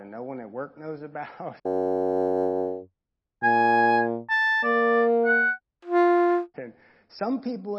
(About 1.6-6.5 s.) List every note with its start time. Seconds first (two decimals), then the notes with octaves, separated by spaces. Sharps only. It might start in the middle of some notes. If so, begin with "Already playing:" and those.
1.65 F#2
3.43 A#2 G#5
4.30 A5
4.64 A#3 D5
5.25 F#5
5.85 F4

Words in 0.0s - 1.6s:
and no one at work knows about